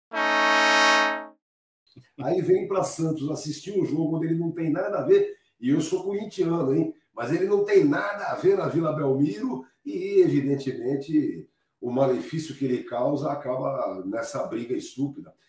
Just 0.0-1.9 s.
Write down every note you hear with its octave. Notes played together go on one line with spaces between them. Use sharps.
A3 C#4 D#4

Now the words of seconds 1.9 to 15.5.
Aí vem para Santos assistir um jogo onde ele não tem nada a ver, e eu sou corintiano, hein? Mas ele não tem nada a ver na Vila Belmiro e, evidentemente, o malefício que ele causa acaba nessa briga estúpida.